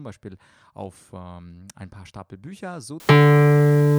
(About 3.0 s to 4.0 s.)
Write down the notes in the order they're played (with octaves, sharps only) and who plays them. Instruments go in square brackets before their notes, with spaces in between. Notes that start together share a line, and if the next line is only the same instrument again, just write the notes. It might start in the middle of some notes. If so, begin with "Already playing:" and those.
[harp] D3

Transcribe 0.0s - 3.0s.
Beispiel auf ähm, ein paar Stapel Bücher, so